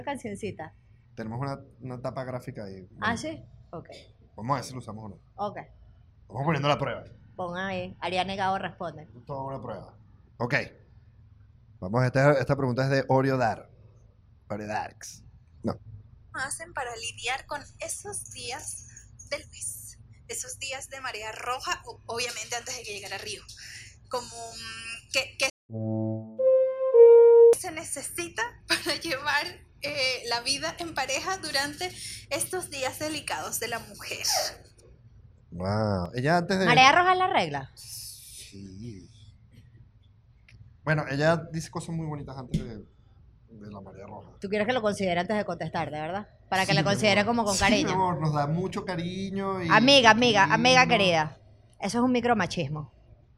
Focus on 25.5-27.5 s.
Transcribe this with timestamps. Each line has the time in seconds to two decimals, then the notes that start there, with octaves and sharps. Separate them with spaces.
25.71 A2
26.40 C5
26.93 A#4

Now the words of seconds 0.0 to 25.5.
cancioncita. Tenemos una, una tapa gráfica ahí. ¿Ah, sí? Ok. Vamos a ver si lo usamos o no. Ok. Vamos poniendo la prueba. Pon ahí. Ariane Gabo responde. Toda una prueba. Ok. Vamos, esta, esta pregunta es de Oreo Dar. Oreo Darks. No. hacen para lidiar con esos días del mes? Esos días de marea roja, o- obviamente antes de que llegara Río. Como, mm, ¿qué, qué